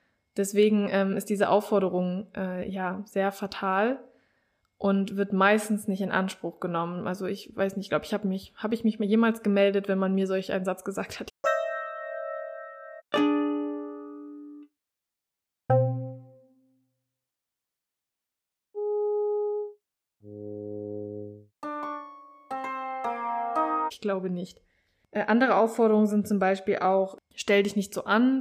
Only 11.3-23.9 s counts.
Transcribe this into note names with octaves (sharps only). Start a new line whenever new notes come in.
C#5 D#5 E5 E6 G6 A#6
D4 G#4 D5
B2 C4
G#4
G#2
D4
C#6
C4
C5
A#3
D#4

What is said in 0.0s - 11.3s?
Deswegen ähm, ist diese Aufforderung äh, ja sehr fatal und wird meistens nicht in Anspruch genommen. Also ich weiß nicht, ich glaube, ich habe mich, habe ich mich mal jemals gemeldet, wenn man mir solch einen Satz gesagt hat?